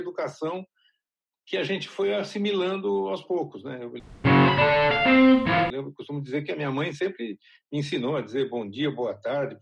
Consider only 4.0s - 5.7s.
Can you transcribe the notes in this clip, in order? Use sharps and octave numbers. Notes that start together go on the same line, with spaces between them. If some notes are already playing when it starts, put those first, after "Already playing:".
C#3 F#3
C5 B5
D4 A4
F5
C4
E3 F4